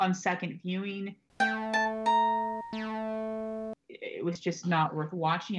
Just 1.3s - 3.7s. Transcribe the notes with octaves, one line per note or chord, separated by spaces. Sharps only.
A3 G5
A5
A#5
A3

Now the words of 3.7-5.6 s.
It was just not worth watching.